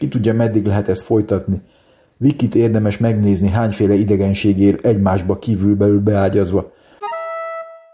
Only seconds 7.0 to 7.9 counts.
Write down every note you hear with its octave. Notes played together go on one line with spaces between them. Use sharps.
G#4
A#5
E5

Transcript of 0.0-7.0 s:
ki tudja, meddig lehet ezt folytatni. Vikit érdemes megnézni hányféle idegenségért egymásba kívülbelül beágyazva.